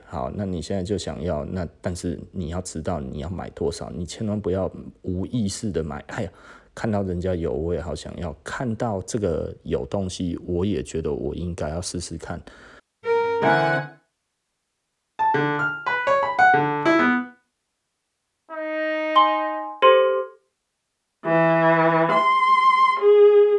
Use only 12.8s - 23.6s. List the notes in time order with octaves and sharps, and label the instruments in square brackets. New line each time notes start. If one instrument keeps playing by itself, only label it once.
[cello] A#4
[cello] D3 [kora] E3 E4 A#4 [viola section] C4 F#5 G#5
[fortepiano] A5
D3
F6
B4
C#5
B5
F#5
D3
E4
B3
[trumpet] D#4
[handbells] G#5 [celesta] C6 G7
[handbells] G4 A4 C5 [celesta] C6
[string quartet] E3
C6
G#4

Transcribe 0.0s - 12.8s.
好，那你现在就想要，那但是你要知道你要买多少，你千万不要无意识的买。哎呀，看到人家有，我也好想要；看到这个有东西，我也觉得我应该要试试看。